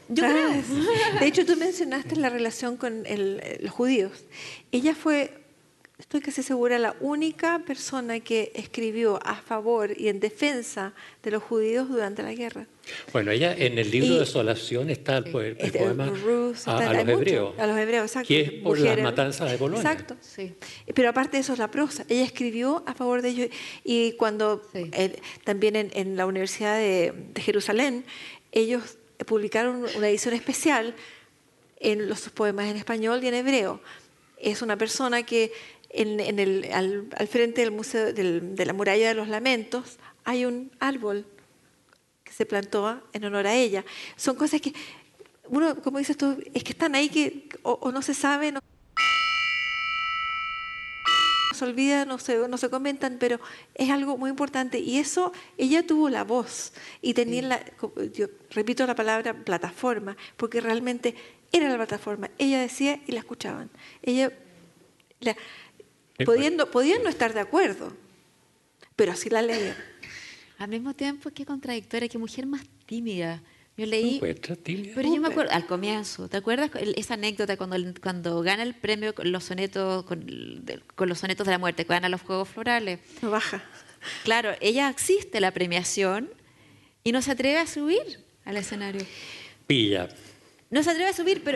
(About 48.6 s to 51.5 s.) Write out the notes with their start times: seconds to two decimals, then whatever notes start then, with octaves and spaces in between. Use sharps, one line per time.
48.97 E6 B6 C#7 D7 F7 F#7
51.05 D6 E6 B6 F#7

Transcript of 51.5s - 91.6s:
se olvida, no se, no se comentan, pero es algo muy importante. Y eso, ella tuvo la voz y tenía la, yo repito la palabra plataforma, porque realmente era la plataforma. Ella decía y la escuchaban. Ella, la- pudiendo, podían no estar de acuerdo, pero sí la leían. Al mismo tiempo, qué contradictoria, qué mujer más tímida. Yo leí... ¿Encuentras, Tilia? Pero yo me acuerdo, al comienzo, ¿te acuerdas esa anécdota cuando, cuando gana el premio con los sonetos, con, el- de- con los sonetos de la muerte, que gana los Juegos Florales? No baja. Claro, ella asiste a la premiación y no se atreve a subir al escenario. Pilla, No se atreve a subir, pero...